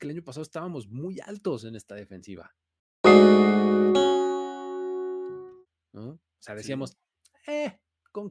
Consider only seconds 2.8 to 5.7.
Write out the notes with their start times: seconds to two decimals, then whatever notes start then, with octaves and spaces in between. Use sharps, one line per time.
3.05 G#2 A3 D4 F#4 D#6 C7
3.95 C#4